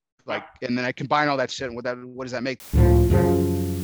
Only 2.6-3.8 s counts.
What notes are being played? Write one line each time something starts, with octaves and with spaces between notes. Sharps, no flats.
C#2 A2 F3
F#2 C#3 F3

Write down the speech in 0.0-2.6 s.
like, and then I combine all that shit. And what that what does that make?